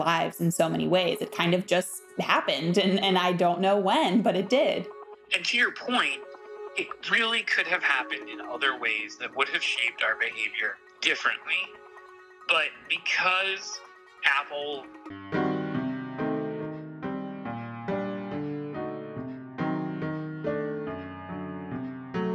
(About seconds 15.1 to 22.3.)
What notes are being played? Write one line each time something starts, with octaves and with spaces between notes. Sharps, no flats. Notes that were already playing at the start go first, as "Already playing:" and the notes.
Already playing: G2
D#3 G3 C4 F#4
C3
D#3 A3 C4 D#4
D#3
G3 C4
A#2
G3 D4
D3
A3 D#4 F#4
C3
D#3 F#3 C4
D#3
A3 D4
F#2
D3 F#3
C3
F#3 A3